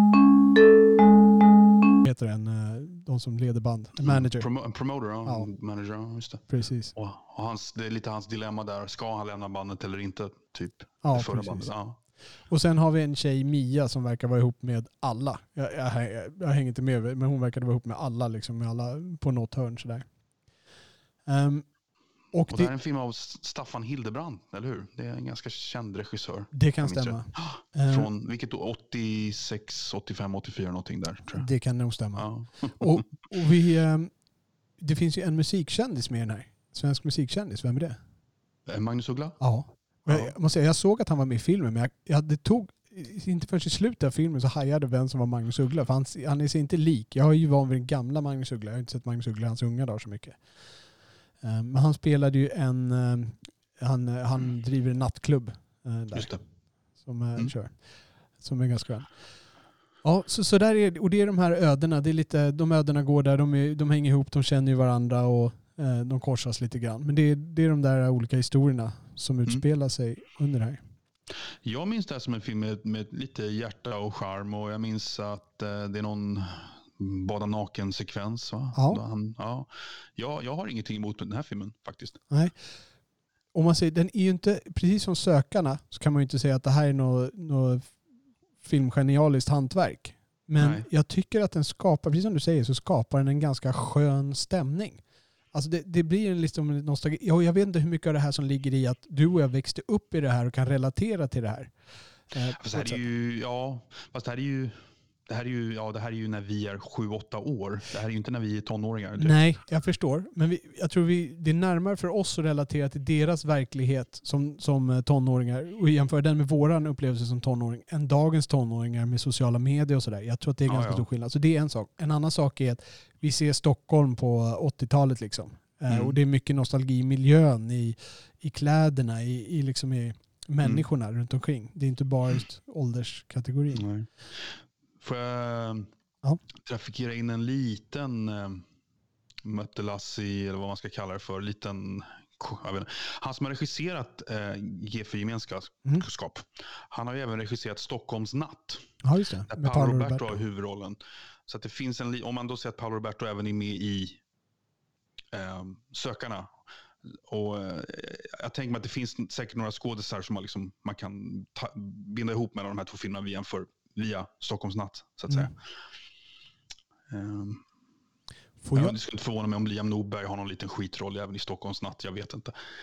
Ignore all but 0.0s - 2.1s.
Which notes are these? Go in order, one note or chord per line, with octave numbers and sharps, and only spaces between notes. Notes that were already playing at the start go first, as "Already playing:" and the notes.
Already playing: G#3
C#4
A4
G#3
G#3
C#4